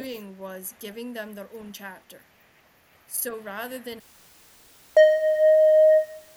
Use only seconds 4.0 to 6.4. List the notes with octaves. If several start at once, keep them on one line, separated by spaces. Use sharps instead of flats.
D#5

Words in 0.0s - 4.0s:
doing was giving them their own chapter. So rather than